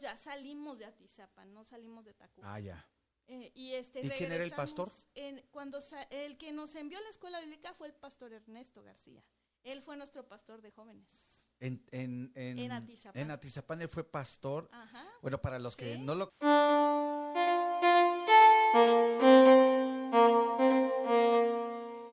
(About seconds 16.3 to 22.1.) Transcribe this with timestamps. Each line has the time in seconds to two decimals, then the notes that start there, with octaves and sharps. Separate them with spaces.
16.43 D4
17.36 F4
17.82 F4
18.29 A4
18.74 A#3
19.21 C4
20.13 A#3
20.59 C4
21.06 A#3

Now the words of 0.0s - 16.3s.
ya salimos de Atizapán no salimos de Tacuba. Ah ya. Eh, y este ¿Y quién era el pastor en, cuando el que nos envió a la escuela bíblica fue el pastor Ernesto García él fue nuestro pastor de jóvenes. En, en, en, en Atizapán. En Atizapán él fue pastor. Ajá. Bueno, para los que no lo